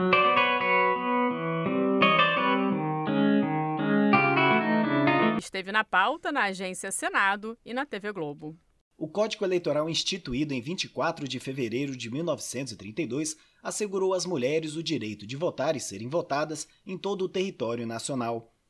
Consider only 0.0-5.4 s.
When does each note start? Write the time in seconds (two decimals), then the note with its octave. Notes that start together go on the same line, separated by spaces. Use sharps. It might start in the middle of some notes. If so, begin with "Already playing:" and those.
Already playing: F#3
0.13 C5 D5
0.25 B3
0.37 B4 C#5
0.60 F#3 B4 C#5
0.96 B3
1.31 E3
1.66 G3 C4
2.01 E3 C#5 D#5
2.19 C5 D5
2.37 G3 C4 B4 C#5
2.72 D#3
3.07 G#3 C#4
3.43 D#3
3.79 G#3 C#4
4.13 C#3 F4 G4
4.36 E4 F#4
4.48 E3 A3
4.61 D#4
4.84 C#3 D4 E4
5.07 D#4 F4
5.19 E3 A3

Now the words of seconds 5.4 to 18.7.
esteve na pauta na agência Senado e na TV Globo. O Código Eleitoral instituído em 24 de fevereiro de 1932 assegurou às mulheres o direito de votar e serem votadas em todo o território nacional.